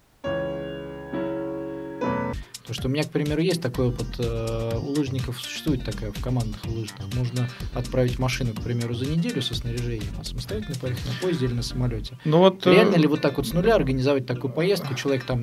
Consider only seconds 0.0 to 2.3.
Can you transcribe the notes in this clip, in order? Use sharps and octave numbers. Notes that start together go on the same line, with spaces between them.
C#2 C#3 E3 C#4 C#5
C#3 F#3 C#4 E4
E2 B2 F#3 A3 C#4 B4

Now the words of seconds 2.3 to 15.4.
Потому что у меня, к примеру, есть такой опыт. э, У лыжников существует такая в командных лыжных. Можно отправить машину, к примеру, за неделю со снаряжением, а самостоятельно поехать на поезде или на самолете. Ну вот, э, Реально ли вот так вот с нуля организовать такую поездку, человек там